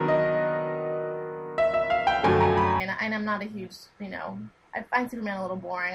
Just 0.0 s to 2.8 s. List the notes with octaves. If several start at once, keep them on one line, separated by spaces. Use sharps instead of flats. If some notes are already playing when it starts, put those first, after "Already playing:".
Already playing: D#3 F#3 B3 D4 A#4 B4
D#5
E5
E5
F5
G5
F#2 D3 F3 A3 G#5
A#5
B5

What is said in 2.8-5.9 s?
And, and I'm not a huge, you know, I find Superman a little boring.